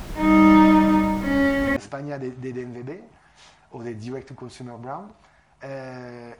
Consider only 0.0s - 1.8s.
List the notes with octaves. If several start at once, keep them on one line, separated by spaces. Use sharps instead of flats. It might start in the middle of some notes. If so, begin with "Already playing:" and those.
G3 D#4
C#4